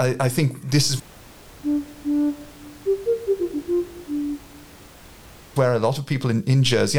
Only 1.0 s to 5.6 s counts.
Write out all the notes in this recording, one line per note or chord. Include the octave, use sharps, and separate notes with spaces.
D4
D4
G4
A#4
G4
F4
D4
F4
D4